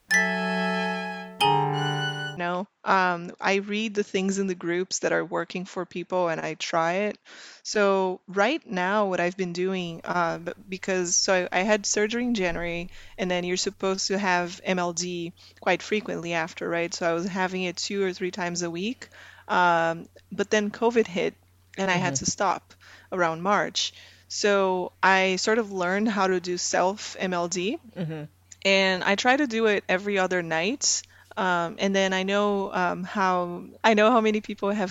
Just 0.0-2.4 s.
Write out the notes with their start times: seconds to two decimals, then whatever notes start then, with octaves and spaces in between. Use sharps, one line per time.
0.11 F#3 A4 E5 G#5 A6 B6
1.41 D3 G3 G#4 G#5 A#5 G7
1.74 F#6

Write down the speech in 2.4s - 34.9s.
know. Um, I read the things in the groups that are working for people and I try it. So right now, what I've been doing, uh, b- because so I, I had surgery in January, and then you're supposed to have MLD quite frequently after, right? So I was having it two or three times a week. Um, but then COVID hit, and I had to stop around March. So I sort of learned how to do self MLD and I try to do it every other night. Um, and then I know um, how I know how many people have